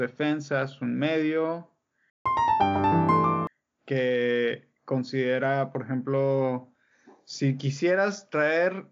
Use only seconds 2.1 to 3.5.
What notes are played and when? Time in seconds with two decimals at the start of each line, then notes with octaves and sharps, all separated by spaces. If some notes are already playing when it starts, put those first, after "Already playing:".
2.26 C6
2.37 A#5
2.48 A5
2.60 G2 G5
2.75 G2
2.84 A5
2.92 E3
3.08 A3 C6
3.24 D6